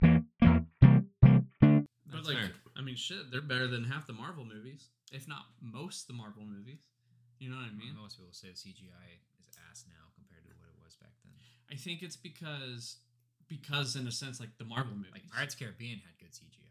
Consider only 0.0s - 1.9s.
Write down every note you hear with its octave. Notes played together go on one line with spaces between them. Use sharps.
E2 E3 A#3
E2 E3 A#3
C3 E3 G3 A#3
C3 E3 G3 A#3
D3 A3 D4